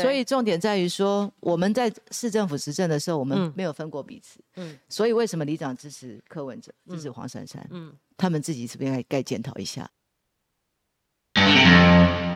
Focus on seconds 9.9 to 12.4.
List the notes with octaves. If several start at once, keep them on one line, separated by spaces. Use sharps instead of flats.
G2
D3
C3
F2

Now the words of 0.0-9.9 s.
所以重点在于说，我们在市政府执政的时候，我们没有分过彼此。嗯，所以为什么里长支持柯文哲，支持黄珊珊？嗯，他们自己是不是该该检讨一下？